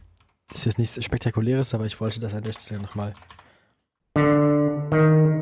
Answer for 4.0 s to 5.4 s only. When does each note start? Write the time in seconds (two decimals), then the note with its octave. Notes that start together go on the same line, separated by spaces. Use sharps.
4.16 D3
4.92 D#3